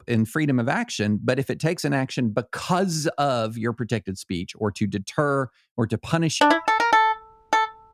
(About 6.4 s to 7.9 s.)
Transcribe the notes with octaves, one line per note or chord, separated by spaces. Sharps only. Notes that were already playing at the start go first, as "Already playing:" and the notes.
D4
E4
A4
A#4
A4
A4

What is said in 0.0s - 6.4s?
and freedom of action, but if it takes an action because of your protected speech or to deter or to punish